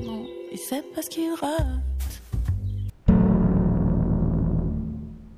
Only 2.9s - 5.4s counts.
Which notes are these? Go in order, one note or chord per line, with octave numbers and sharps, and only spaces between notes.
D#1 A1 F#3 A3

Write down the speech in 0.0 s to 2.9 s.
Non, il sait pas ce qu'il rate.